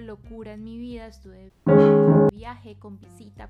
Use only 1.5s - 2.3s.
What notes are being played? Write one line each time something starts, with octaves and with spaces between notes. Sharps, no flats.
D#3 G#3 C#4
D#3 G#3 C#4